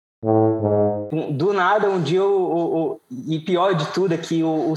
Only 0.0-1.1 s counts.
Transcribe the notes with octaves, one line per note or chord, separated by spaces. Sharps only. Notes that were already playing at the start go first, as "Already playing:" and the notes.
A2
G#2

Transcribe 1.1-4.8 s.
do nada um dia o, o, o e pior de tudo é que o, o,